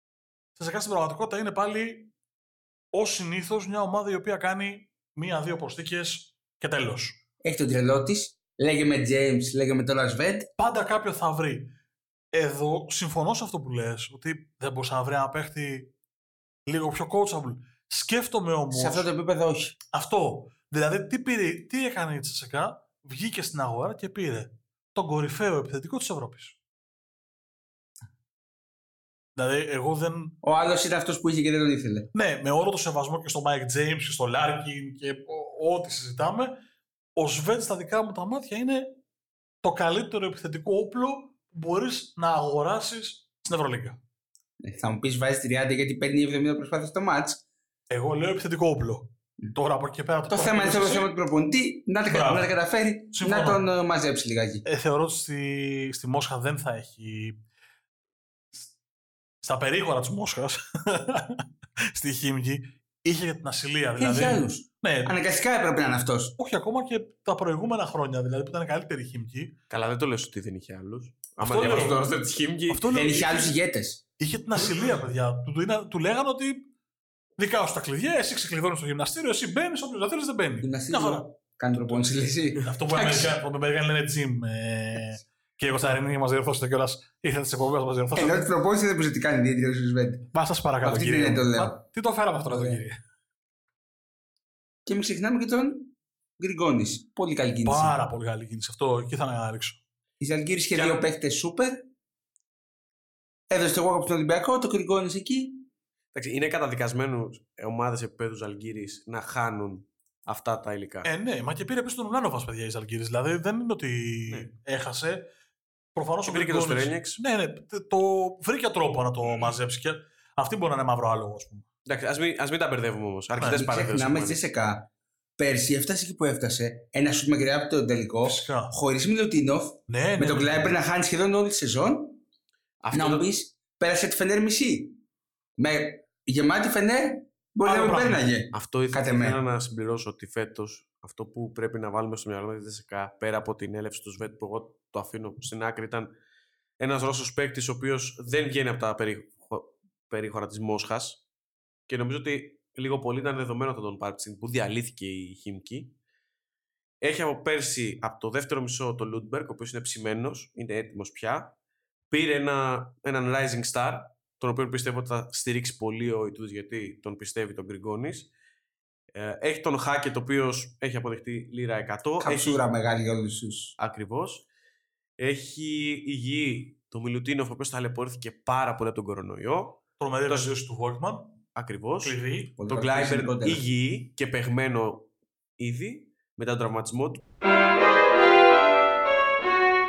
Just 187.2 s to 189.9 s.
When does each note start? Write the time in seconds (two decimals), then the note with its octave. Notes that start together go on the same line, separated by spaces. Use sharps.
187.42 G3 E4 F4 F5
187.78 G#4 B4 C5 D5 D#5
188.14 F4 G4 B4 F5 G5
188.52 D4 E5
189.04 C#5
189.42 F#4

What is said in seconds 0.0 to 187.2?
Τζεσεκά στην πραγματικότητα είναι πάλι ως συνήθως μια ομάδα η οποία κάνει μία-δύο προσθήκες και τέλος. Έχει τον τρελό της. Λέγε με James, λέγε με τον Ρασβέντ. πάντα κάποιο θα βρει. Εδώ συμφωνώ σε αυτό που λες, ότι δεν μπορούσε να βρει ένα παίχτη λίγο πιο coachable. Σκέφτομαι όμως Σε αυτό το επίπεδο όχι. αυτό. Δηλαδή, τι, πήρε, τι έκανε η Τσεσεκά, βγήκε στην αγορά και πήρε τον κορυφαίο επιθετικό της Ευρώπης. Δηλαδή, εγώ δεν... Ο άλλος ήταν αυτός που είχε και δεν τον ήθελε. Ναι, με όλο το σεβασμό και στο Mike James και στο Larkin και ο- ό,τι συζητάμε, ο Σβέντ στα δικά μου τα μάτια είναι το καλύτερο επιθετικό όπλο που μπορείς να αγοράσεις στην Ευρωλίγκα. Ε, Θα μου πεις βάζεις 30 γιατί παίρνει 70 προσπάθειες στο match. Εγώ λέω επιθετικό όπλο. Τώρα από εκεί και πέρα Το θέμα είναι το εσύ. θέμα του προπονητή να τα, Μπράβο. να τα καταφέρει Συμφωνώ. να τον ε, μαζέψει λιγάκι. Ε, θεωρώ ότι στη, στη Μόσχα δεν θα έχει. Στα περίχωρα της Μόσχας, στη Χίμκι, είχε την ασυλία. Έχει Δηλαδή, άλλους. Ναι, Αναγκαστικά έπρεπε να είναι αυτός. όχι ακόμα και τα προηγούμενα χρόνια, δηλαδή που ήταν καλύτερη η Χίμκι. Καλά, δεν το λες ότι δεν είχε άλλους. Αυτό Άμα διαβάσει λέω. το ρόστερ της Χίμκι. Αυτό λέω, Δεν είχε είχε, άλλους ηγέτες. είχε την ασυλία, παιδιά. Του, του, είναι- του λέγανε ότι δικά σου τα κλειδιά, εσύ ξεκλειδώνεις στο γυμναστήριο, εσύ μπαίνεις, όποιος δεν θέλεις δεν μπαίνει. Μια χαρά. Κάνει προπόνηση, λέει εσύ. Αυτό που οι Εντάξει. Αμερικάνοι- που οι Αμερικάνοι λένε gym. Ε, και εγώ θα ειρήνη μα διορθώσετε κιόλας. Ήρθατε σε εκπομπής να μα Ενώ διορθώσετε. την προπόνηση δεν μπορεί να την κάνει ιδιαίτερη ο Σβέντ. Μα σα παρακαλώ, Αυτή κύριε. την μου. το λέω. Μα, Τι το φέραμε αυτό εδώ, Ωραία. κύριε. Και μην ξεχνάμε και τον Γκριγκόνης. Πολύ καλή κίνηση. Πάρα πολύ καλή κίνηση. Αυτό εκεί θα να ρίξω. Η Ζαλγκύρη είχε Και- δύο παίχτες σούπερ. Έδωσε το εγώ από τον Ολυμπιακό, το Γκριγκόνης εκεί. Εντάξει, είναι καταδικασμένους ομάδες επίπεδου Ζαλγκύρη να χάνουν αυτά τα υλικά. Ε, ναι, μα και πήρε πίσω τον Ουλάνοβα, παιδιά, η Ζαλγκύρη. Δηλαδή δεν είναι ότι Ναι. έχασε. Προφανώς Και πήρε και το Σφρένιεξ. Ναι, ναι, τε- το βρήκε τρόπο να το μαζέψει. Και αυτή μπορεί να είναι μαύρο άλογο, ας πούμε. Εντάξει, ας μην, ας μην τα μπερδεύουμε όμως. Αρκετές μην Μην παρεμβάσει. ξεχνάμε στη ΣΕΚΑ. Πέρσι έφτασε εκεί που έφτασε. Ένα σουτ μακριά από τον τελικό. Φυσικά. Χωρίς Μιλωτίνοφ. Ναι, ναι, Με τον ναι. Κλάιπερ να χάνει σχεδόν όλη τη σεζόν. Αυτό να το- μου πεις, πέρασε τη Φενέρ μισή. Με γεμάτη Φενέρ, μπορεί Άλλο να μην πράγμα. πέρναγε. Αυτό ήθελα Κατ' εμέ. ήθελα να συμπληρώσω ότι φέτος αυτό που πρέπει να βάλουμε στο μυαλό μας την ΤΣΣΚΑ πέρα από την έλευση του Σβεντ που εγώ το αφήνω στην άκρη ήταν ένας Ρώσος παίκτης ο οποίος δεν βγαίνει από τα περί- περίχωρα της Μόσχας και νομίζω ότι λίγο πολύ ήταν δεδομένο ότι θα τον πάρει από τη στιγμή που διαλύθηκε η Χίμκι. Έχει από πέρσι, από το δεύτερο μισό, τον Λούντμπεργκ, ο οποίος είναι ψημένος, είναι έτοιμος πια. Πήρε ένα, έναν Rising Star, τον οποίο πιστεύω ότι θα στηρίξει πολύ ο Ιτούδης, γιατί τον πιστεύει τον Γκριγκόνης. Ε, έχει τον Χάκετ, το οποίος έχει αποδεχτεί λίρα 100. Καψούρα έχει, μεγάλη για όλους τους. Ακριβώς. Έχει υγιή το Μιλουτίνοφ, ο οποίος ταλαιπωρήθηκε πάρα πολύ από τον κορονοϊό. Τρομερή βελτίωση του Βόλκμαν. Ακριβώς. Κλειδί. Πολύ Τον καλό, Κλάιμπερ γενικότερα. υγιή και παιγμένο ήδη μετά τον τραυματισμό του.